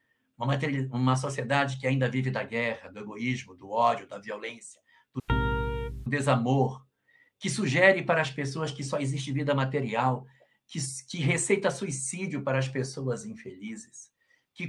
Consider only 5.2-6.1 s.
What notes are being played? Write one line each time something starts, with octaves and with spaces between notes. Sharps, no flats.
A#1 G#2 C3 A#4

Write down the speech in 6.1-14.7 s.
desamor, que sugere para as pessoas que só existe vida material, que, que receita suicídio para as pessoas infelizes, que